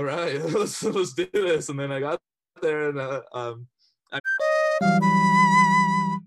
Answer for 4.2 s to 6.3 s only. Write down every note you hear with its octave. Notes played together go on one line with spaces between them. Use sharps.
G6
C#5 D#5
E3 F#3 G3 F5
B5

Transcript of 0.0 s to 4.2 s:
right, let's let's do this. And then I got there, and uh, um, I